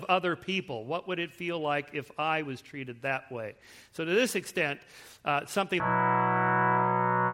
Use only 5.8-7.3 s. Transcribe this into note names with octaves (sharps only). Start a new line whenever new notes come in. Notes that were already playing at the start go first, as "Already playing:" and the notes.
Already playing: B2 F#3 E4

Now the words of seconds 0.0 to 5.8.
other people. What would it feel like if I was treated that way? So, to this extent, uh, something